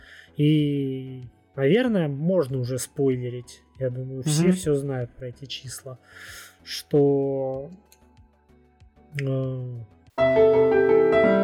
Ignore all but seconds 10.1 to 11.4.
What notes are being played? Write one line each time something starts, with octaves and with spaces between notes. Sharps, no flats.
C3 E5
A4
C3 A4
G4
E3 A4
E5
G3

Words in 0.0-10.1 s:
и, наверное, можно уже спойлерить. Я думаю, все mm-hmm. все знают про эти числа, что э,